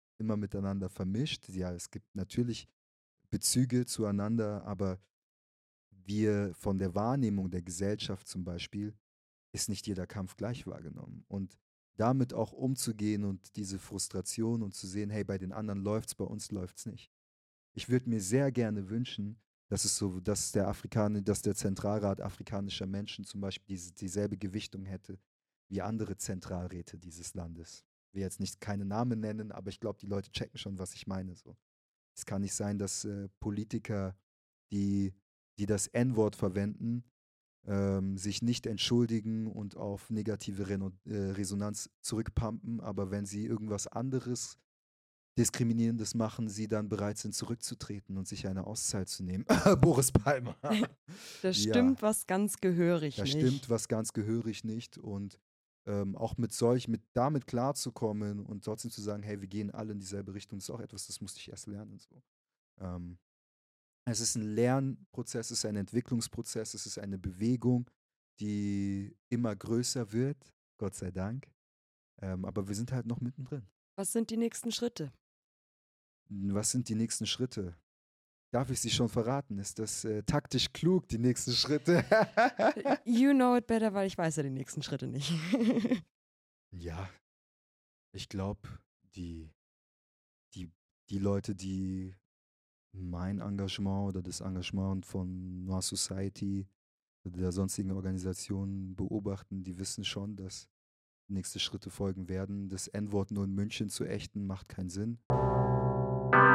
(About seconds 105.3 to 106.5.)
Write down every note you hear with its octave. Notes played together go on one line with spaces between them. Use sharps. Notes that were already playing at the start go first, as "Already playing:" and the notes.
Already playing: C2 B2
C3 G3 B3